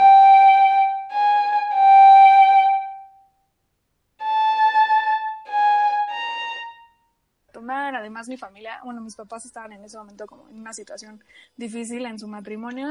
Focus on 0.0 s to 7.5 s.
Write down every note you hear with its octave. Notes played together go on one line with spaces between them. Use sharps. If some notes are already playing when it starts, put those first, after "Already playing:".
Already playing: G5
G#5
G5
A5
G#5
A#5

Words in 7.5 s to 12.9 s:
tomar. Además, mi familia, bueno, mis papás estaban en ese momento como en una situación difícil en su matrimonio.